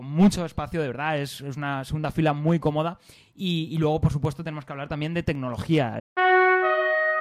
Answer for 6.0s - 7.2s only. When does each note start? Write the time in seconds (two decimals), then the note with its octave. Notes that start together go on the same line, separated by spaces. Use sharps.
6.17 F#4
6.64 D#5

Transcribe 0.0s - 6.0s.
mucho espacio, de verdad, es, es una segunda fila muy cómoda. Y, y luego, por supuesto, tenemos que hablar también de tecnología.